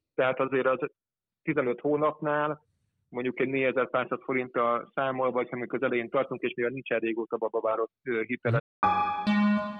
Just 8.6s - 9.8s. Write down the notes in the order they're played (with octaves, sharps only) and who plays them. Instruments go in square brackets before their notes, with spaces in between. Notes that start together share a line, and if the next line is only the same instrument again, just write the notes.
[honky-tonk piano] G#5 D6
[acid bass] G#3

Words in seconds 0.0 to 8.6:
Tehát azért az 15 hónapnál mondjuk egy 4500 forinttal számol, vagy ha az elején tartunk, és mivel nincs régóta babaváró hitel, mhm.